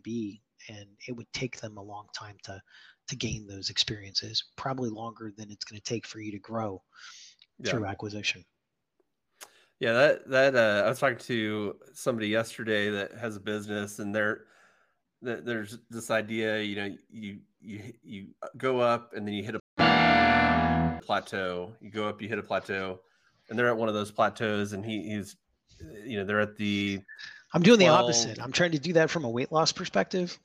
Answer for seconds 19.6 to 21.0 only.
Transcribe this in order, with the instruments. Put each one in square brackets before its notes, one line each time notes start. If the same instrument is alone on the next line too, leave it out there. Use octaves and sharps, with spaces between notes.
[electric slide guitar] E2 F5 F#5 [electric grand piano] E3 A#3 [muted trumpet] D4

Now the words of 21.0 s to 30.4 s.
plateau. You go up, you hit a plateau, and they're at one of those plateaus, and he, he's, you know, they're at the. I'm doing 12, the opposite. I'm trying to do that from a weight loss perspective.